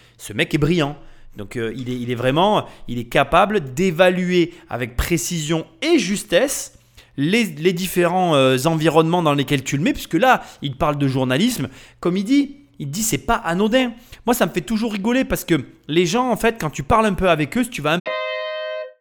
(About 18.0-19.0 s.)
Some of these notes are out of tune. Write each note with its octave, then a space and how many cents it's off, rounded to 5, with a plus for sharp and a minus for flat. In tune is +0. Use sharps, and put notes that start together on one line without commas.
C5 -20 D#5 +0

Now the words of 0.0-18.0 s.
ce mec est brillant. Donc euh, il, est, il est vraiment, il est capable d'évaluer avec précision et justesse les, différents euh, environnements dans lesquels tu le mets, puisque là, il parle de journalisme. Comme il dit, il dit c'est pas anodin. Moi, ça me fait toujours rigoler parce que les gens, en fait, quand tu parles un peu avec eux, si tu vas un